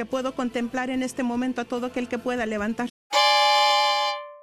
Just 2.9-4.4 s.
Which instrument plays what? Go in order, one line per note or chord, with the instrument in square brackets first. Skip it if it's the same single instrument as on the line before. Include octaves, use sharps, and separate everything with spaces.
[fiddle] D5 C6 [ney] G#5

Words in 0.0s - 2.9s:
puedo contemplar en este momento a todo aquel que pueda levantar